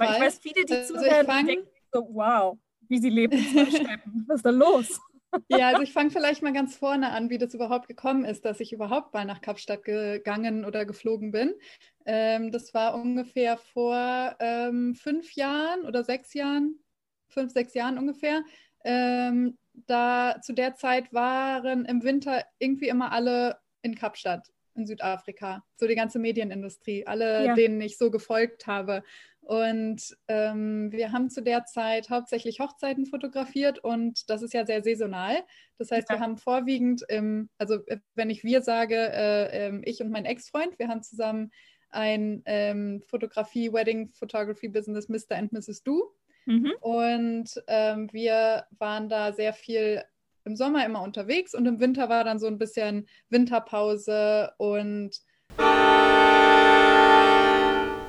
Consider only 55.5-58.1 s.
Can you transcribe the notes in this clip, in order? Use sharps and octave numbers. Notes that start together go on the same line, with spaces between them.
A3 D4 D#4 G4 A4 A#4